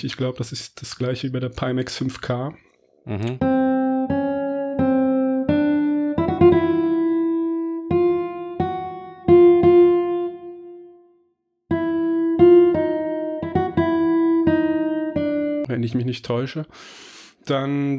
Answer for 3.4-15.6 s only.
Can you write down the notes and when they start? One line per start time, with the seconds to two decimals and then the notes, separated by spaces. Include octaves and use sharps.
3.41 C4
4.10 C#4
4.79 C4
5.49 D4
6.18 E4
6.28 F#4
6.41 F4
6.52 E4
7.91 F4
8.60 F#4
9.28 F4
9.63 F4
11.71 E4
12.39 F4
12.74 D#4
13.42 E4
13.55 F#4
13.77 E4
14.47 D#4
15.16 D4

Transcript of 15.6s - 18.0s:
wenn ich mich nicht täusche. Dann